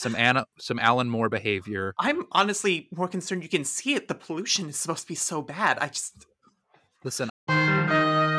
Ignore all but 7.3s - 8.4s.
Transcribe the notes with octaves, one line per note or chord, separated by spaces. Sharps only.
D#3 C5
G3
F3
D#3 D#5